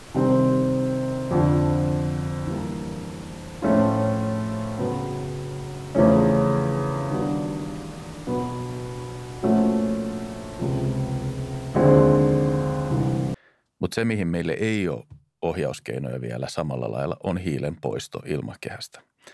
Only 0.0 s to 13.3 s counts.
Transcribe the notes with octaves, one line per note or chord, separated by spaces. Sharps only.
C3 D#3 G3 C4
F2 D3 F3
E3 G3 A#3
A2 F3 A3 C#4 F4
F#2 C#3 F#3 B3
E2 C#3 F3 A3 C#4
D#3 G3 B3 D4 F#4
B2 F#3 B3
A#2 F3 A3 C#4 F#4
C#2 C3 F3
D#2 D3 F3 G#3 C4
C2 C3 E3